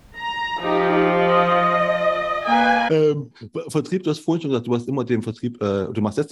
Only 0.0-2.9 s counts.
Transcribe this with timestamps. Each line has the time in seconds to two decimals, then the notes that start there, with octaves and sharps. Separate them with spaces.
0.16 A#5
0.61 F3 D#4 G4
1.26 D#5
2.47 A#3 B4 G#5